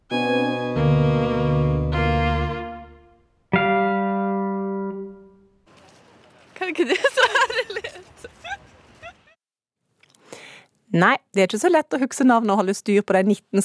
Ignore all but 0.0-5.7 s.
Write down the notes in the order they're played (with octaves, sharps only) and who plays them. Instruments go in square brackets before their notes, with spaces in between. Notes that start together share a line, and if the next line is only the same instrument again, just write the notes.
[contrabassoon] B2 [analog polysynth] B3 C4 D4 [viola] G#5
[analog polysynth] D2 D3 [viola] A#3
[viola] A#3 F4
[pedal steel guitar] G3 F5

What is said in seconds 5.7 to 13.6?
Kan ikke du svare litt? Nei, det er ikke så lett å huske navnet og holde styr på de 19